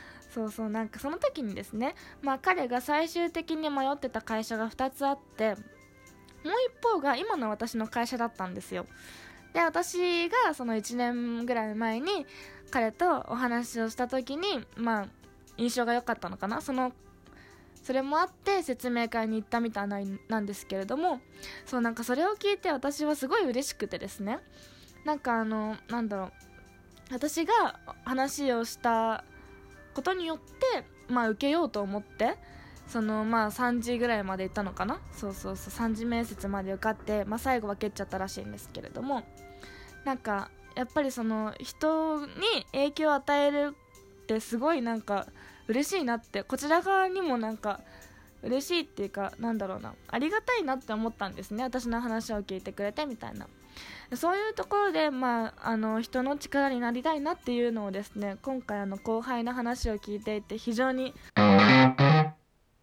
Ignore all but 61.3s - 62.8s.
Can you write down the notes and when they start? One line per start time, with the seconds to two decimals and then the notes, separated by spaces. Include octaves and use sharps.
61.38 G#2
61.48 G2
61.58 G#2
61.69 C3
62.00 C#3
62.09 D#3